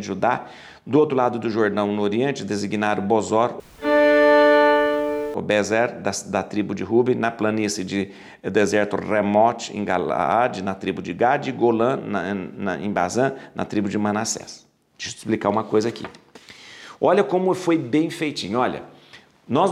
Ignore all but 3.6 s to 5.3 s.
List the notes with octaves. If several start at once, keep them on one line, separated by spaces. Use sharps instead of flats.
D4 A4